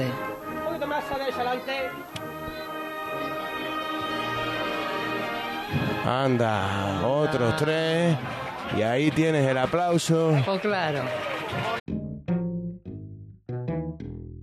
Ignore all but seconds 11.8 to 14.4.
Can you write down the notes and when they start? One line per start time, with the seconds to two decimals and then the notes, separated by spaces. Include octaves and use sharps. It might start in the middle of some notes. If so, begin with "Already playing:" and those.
11.88 F1 D2 G#3
12.28 A1 F3 F#3
12.85 G#1 F#2
13.49 B2
13.68 D#2 E3
14.00 E1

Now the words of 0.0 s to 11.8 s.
Un poquito más hacia adelante. Anda, otros tres. Y ahí tienes el aplauso. Pues claro.